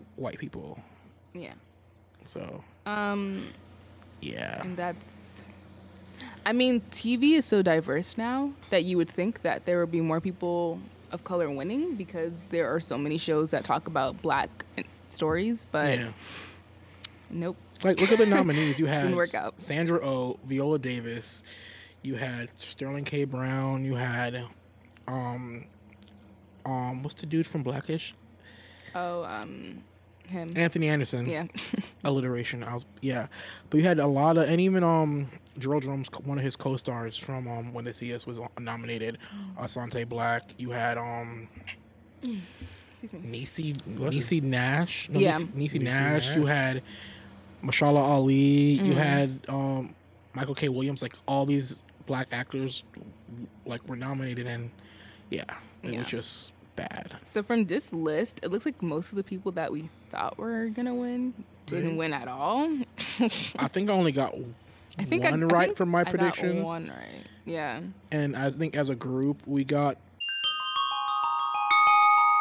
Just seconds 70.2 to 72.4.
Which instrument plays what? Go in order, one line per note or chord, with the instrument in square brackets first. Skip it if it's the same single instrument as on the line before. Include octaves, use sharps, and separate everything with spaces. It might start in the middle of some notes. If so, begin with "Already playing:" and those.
Already playing: [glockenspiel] F7
G6
D#6 G7
C6
C#6
G#5
D#6
A#5
C#6
G#5
D#6 C#7
G#5
D#6
A#5